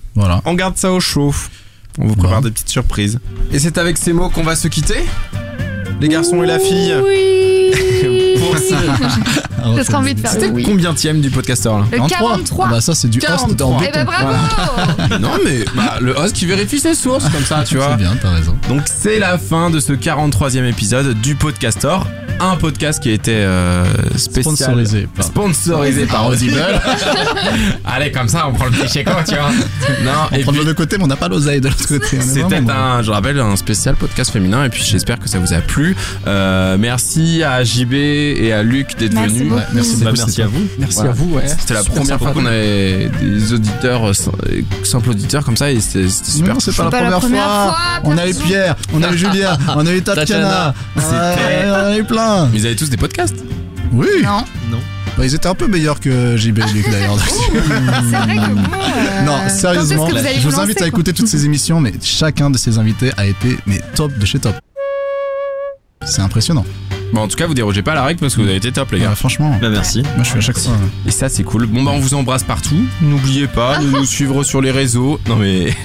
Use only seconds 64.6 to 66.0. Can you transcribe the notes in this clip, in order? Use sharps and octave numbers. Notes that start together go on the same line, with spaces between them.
C#5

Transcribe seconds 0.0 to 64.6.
Voilà. On garde ça au chaud. On vous prépare des petites surprises. Et c'est avec ces mots qu'on va se quitter Les garçons et la fille Oui J'ai trop envie de faire C'était oui. combien du podcasteur là Le 43. Ah bah ça, c'est du host 43. dans Eh ben bravo Non mais bah, le host qui vérifie ses sources comme ça, tu vois. C'est bien, t'as raison. Donc c'est la fin de ce 43e épisode du Podcastor, un podcast qui a été euh, spécial Sponsorisé par- sponsorisé par Audible. Allez comme ça on prend le cliché quoi, tu vois. Non, On et prend puis de l'autre côté, mais on n'a pas l'oseille de l'autre côté. C'était un, je rappelle, un spécial podcast féminin et puis j'espère que ça vous a plu. Euh, merci à JB et à Luc d'être venus. Ouais, merci, Bah, merci à vous. Merci Voilà. à vous, ouais. C'était la Super première fois qu'on avait des auditeurs, euh, sim- simples auditeurs comme ça et c'était super. Non, c'est pas, pas la première, fois. fois, On a eu Pierre, on a eu Julien, on a eu Tatiana. Tatiana. Ouais, on a eu plein. Mais ils avaient tous des podcasts. Oui. Non. Bah, ils étaient un peu meilleurs que JB et Luc d'ailleurs. C'est vrai que bon. euh, Non, sérieusement, vous je vous lancer, invite à écouter toutes ces émissions, mais chacun de ces invités a été mais top de chez top.